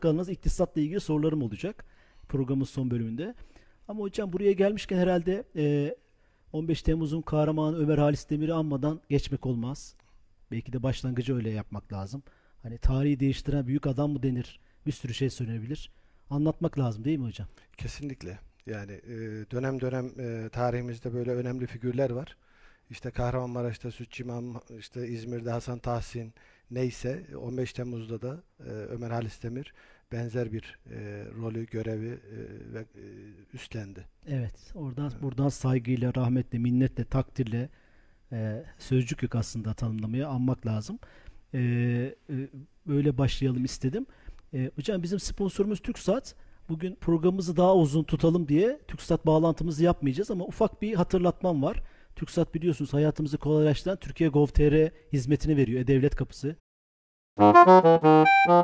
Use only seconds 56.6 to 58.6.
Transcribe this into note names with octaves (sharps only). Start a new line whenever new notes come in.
G#2
F4
F#3
E3
D#3
G5
F3